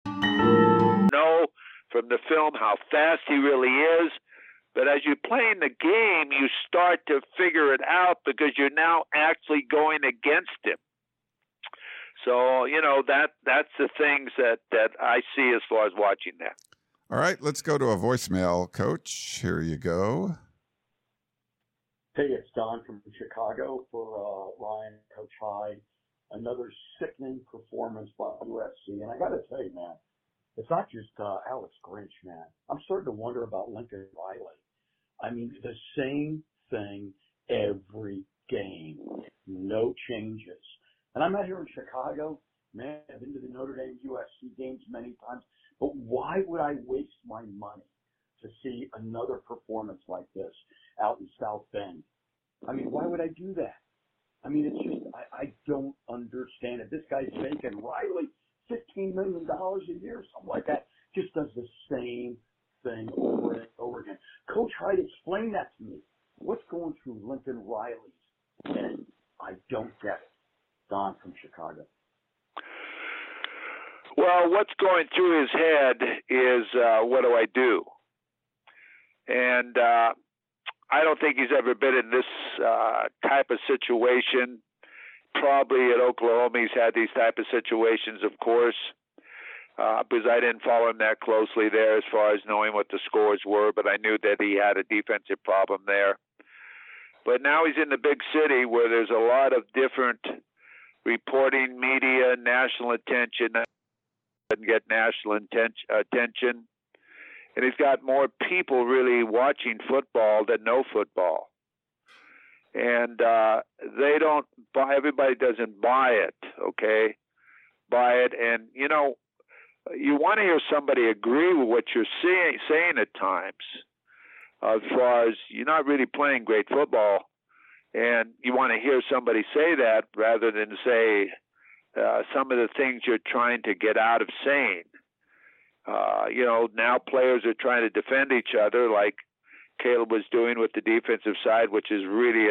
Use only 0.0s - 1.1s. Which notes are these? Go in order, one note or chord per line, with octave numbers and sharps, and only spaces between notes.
D4
G#3 A#6 F#7
A2 F3 A#3 A4
G3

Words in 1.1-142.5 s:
know from the film how fast he really is. But as you're playing the game, you start to figure it out because you're now actually going against him. So you know that that's the things that that I see as far as watching that. All right, let's go to a voicemail, Coach. Here you go. Hey, it's Don from Chicago for uh, Ryan, Coach Hyde. Another sickening performance by USC, and I got to tell you, man, it's not just uh, Alex Grinch, man. I'm starting to wonder about Lincoln Riley. I mean, the same thing every game, no changes. And I'm out here in Chicago. Man, I've been to the Notre Dame USC games many times. But why would I waste my money to see another performance like this out in South Bend? I mean, why would I do that? I mean, it's just, I, I don't understand it. This guy's making Riley fifteen million dollars a year, or something like that, just does the same thing over and over again. Coach Hyde, explain that to me. What's going through Lincoln Riley's head? I don't get it. Don from Chicago. Well, what's going through his head is uh, what do I do? And uh, I don't think he's ever been in this uh, type of situation probably at Oklahoma he's had these type of situations, of course, uh, because I didn't follow him that closely there as far as knowing what the scores were, but I knew that he had a defensive problem there. But now he's in the big city where there's a lot of different reporting, media, national attention, doesn't get national attention. And he's got more people really watching football than know football and uh, they don't buy. Everybody doesn't buy it. Okay, buy it, and you know, you want to hear somebody agree with what you're saying, saying at times, as far as you're not really playing great football, and you want to hear somebody say that rather than say uh, some of the things you're trying to get out of saying. Uh, you know, now players are trying to defend each other like Caleb was doing with the defensive side, which is really